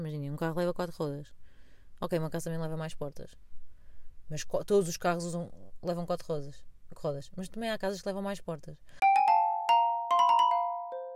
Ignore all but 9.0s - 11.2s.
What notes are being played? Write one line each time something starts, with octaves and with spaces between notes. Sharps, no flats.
G5
G#5
F5 A5
F5 A#5
F5 C6
B5
A#5
B5
F5
C5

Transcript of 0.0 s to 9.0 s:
Imagina, um carro leva quatro rodas. Ok, uma casa também leva mais portas. Mas todos os carros usam, levam quatro rodas, rodas. Mas também há casas que levam mais portas.